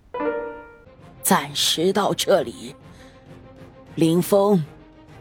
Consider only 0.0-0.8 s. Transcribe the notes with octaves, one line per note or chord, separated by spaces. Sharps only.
B4
D4
A#4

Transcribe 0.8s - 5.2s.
暂时到这里。”林峰，